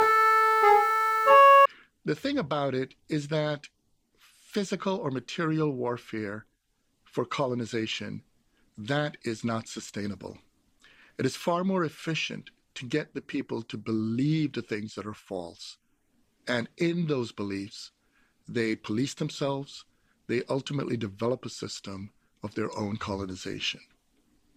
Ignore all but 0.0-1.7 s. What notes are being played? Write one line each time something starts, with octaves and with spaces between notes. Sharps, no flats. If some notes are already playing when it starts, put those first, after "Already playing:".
Already playing: A4
G#4
A4
C#5